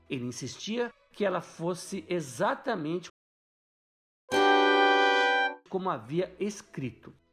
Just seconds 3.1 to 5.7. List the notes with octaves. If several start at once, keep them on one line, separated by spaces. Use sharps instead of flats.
C#4 D4 F#4 G4 B4 G5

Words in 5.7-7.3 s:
como havia escrito.